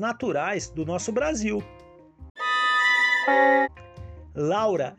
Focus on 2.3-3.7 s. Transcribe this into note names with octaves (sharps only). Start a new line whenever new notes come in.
B5 D#6 A6
B6
C#4 G4 C5 A#6